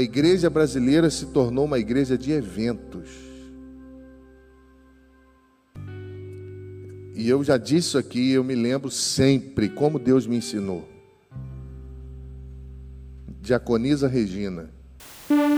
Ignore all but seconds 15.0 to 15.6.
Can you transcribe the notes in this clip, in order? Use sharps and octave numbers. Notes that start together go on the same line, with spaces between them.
D4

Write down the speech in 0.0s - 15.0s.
a igreja brasileira se tornou uma igreja de eventos. E eu já disse isso aqui, eu me lembro sempre como Deus me ensinou. Diaconisa Regina